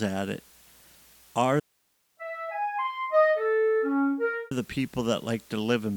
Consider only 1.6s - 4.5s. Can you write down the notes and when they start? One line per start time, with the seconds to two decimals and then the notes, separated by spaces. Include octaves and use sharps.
2.20 E5
2.51 G#5
2.78 C6
3.12 D#5
3.36 A4
3.83 C#4
4.19 A#4